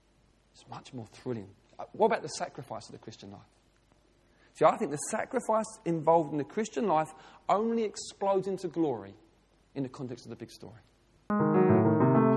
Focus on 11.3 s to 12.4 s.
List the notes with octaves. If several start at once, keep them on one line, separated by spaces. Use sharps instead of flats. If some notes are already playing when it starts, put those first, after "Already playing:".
Already playing: G#3
D#3
F#3
A2
D#3
C3
A3